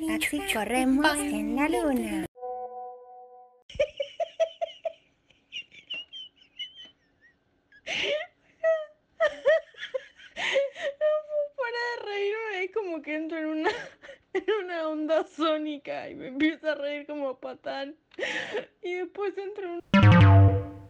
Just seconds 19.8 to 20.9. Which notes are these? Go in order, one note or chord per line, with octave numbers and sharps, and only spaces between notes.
G3
G#2
F3
G2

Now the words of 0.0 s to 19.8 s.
así corremos en la luna. No puedo parar de reírme, es como que entro en una, en una onda sónica y me empiezo a reír como patán. Y después entro en